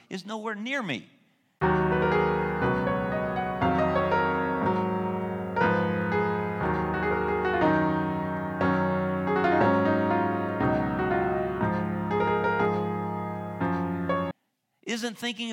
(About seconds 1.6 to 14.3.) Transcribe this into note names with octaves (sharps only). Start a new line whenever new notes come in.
D#2 D#3 F#3 F#4
B4
A#4
G#4
C#2 B2 F#3 B4
C#5
D#5
F#5
F2 D#3 F#3 F5
D#5
C#5
A#4
G#2 F#3
A#4
G#2 F3 B4
G#4
D#2 D#3 F#3
F#4
G#4
A#4
G#4
F#4
F4
F#2 D#3 F#3 D#4
F#2 D#3 F#3 C#4
G#4
F#4
F4
D#4
G#2 F#3 C#4
D#4
F4
C#2 B2 F#3 D#4
F#4
F4
G#2 F3
G#4
A#4
G#4
A#4
G#2 F3 G#4
F#2 F3
C#5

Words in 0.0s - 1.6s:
is nowhere near me,